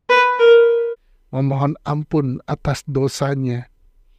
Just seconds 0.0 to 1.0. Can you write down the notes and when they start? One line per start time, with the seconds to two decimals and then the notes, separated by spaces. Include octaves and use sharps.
0.10 B4
0.39 A#4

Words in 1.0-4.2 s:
memohon ampun atas dosanya